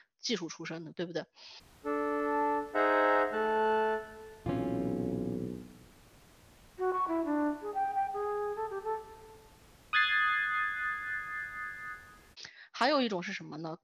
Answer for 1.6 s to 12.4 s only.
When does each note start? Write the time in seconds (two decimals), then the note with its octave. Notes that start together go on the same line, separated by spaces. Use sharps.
1.85 D4 A4
2.75 D#4 G#4 C5 E5 F#5 A#5
3.33 A3 A5 F#6
4.46 B1 A#2 E3 C4 C#4 F4
6.78 F#4
6.93 C#6
7.08 E4
7.25 D4
7.62 G#4
7.74 G5
7.95 G5
8.13 G#4
8.56 A4
8.70 G4
8.84 A4
9.93 D#6 F#6 G#6 A6 C7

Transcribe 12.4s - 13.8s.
还有一种是什么呢？